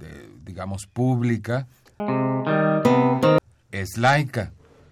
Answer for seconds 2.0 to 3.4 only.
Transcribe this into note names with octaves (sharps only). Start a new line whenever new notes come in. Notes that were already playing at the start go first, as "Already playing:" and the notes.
Already playing: G#3
C3
D#3 G3
C3 B3
D#3 C4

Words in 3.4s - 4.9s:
es laica.